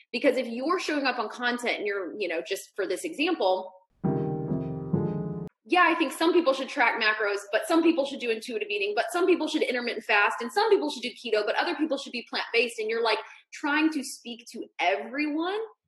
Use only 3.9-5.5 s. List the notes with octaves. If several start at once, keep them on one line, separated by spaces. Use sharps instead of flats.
C#2 C3 D#3 G3
F2 C3 D#3
D#2 D3 F3 G#3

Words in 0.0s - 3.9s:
Because if you're showing up on content and you're, you know, just for this example,